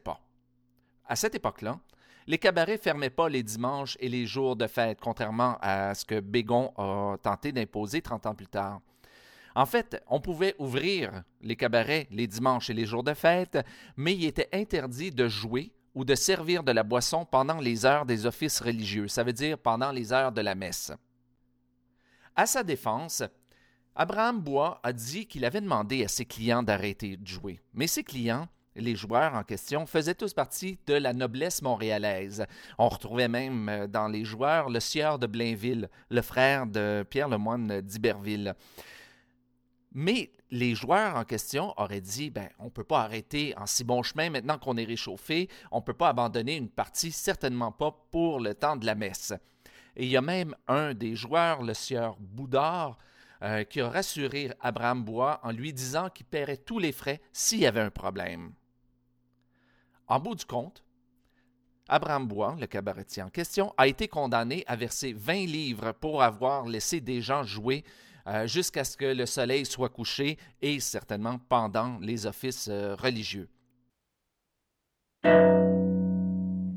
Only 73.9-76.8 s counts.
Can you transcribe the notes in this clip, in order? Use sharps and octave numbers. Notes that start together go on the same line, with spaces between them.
F#2 D#4 B4 E5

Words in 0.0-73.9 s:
pas. À cette époque-là, les cabarets fermaient pas les dimanches et les jours de fête, contrairement à ce que Bégon a tenté d'imposer 30 ans plus tard. En fait, on pouvait ouvrir les cabarets les dimanches et les jours de fête, mais il était interdit de jouer ou de servir de la boisson pendant les heures des offices religieux, ça veut dire pendant les heures de la messe. À sa défense, Abraham Bois a dit qu'il avait demandé à ses clients d'arrêter de jouer. Mais ses clients, les joueurs en question, faisaient tous partie de la noblesse montréalaise. On retrouvait même euh, dans les joueurs le sieur de Blainville, le frère de Pierre Lemoine d'Iberville. Mais les joueurs en question auraient dit ben, on ne peut pas arrêter en si bon chemin maintenant qu'on est réchauffé, on ne peut pas abandonner une partie, certainement pas pour le temps de la messe. Et il y a même un des joueurs, le sieur Boudard, euh, qui a rassuré Abraham Bois en lui disant qu'il paierait tous les frais s'il y avait un problème. En bout du compte, Abraham Bois, le cabaretier en question, a été condamné à verser 20 livres pour avoir laissé des gens jouer euh, jusqu'à ce que le soleil soit couché et certainement pendant les offices euh, religieux.